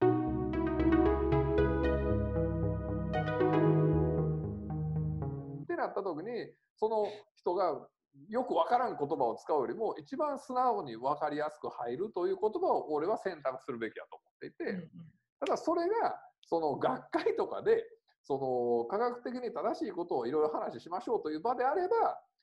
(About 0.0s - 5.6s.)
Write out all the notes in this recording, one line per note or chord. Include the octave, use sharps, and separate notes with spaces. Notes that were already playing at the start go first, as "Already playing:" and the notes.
B2 D#4 F#4
C#2
C#2 E4
D#4
C#2 E4
D#4 F#4
C#2 E4 G#4
C#3 E4 G#4
C#2 G#4 B4
C#2 B4 D#5
G#2
E3
G#2
G#2
D#3 D#5 F#5
B4 D#5
D#3 D#4 F#4
E4 G#4
D#3
D#2
D#3
G#2
D#3
D#3
C#3